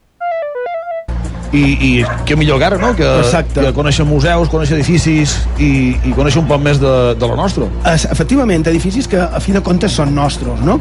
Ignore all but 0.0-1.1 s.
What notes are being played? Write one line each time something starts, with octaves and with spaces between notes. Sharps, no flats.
F5
E5
D5
B4
F5
E5
F5
E5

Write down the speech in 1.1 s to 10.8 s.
i, i que millor que ara, no? Que, Exacte. que conèixer museus, conèixer edificis i, i conèixer un poc més de, de la nostra. Es, efectivament, edificis que a fi de comptes són nostres, no?